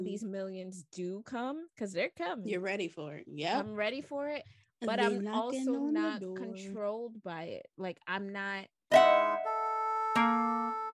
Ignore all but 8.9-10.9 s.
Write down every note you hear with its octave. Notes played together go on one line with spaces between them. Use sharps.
G#3 D#4 E4 D#5 E5 F#5
A4
A#3